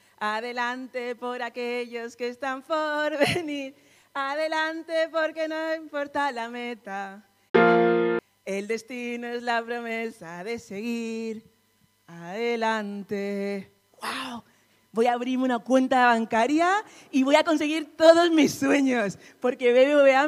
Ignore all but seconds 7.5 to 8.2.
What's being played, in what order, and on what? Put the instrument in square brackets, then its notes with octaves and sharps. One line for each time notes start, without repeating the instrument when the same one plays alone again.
[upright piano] F3 A#3 F4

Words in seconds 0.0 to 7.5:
Adelante por aquellos que están por venir. Adelante porque no importa la meta.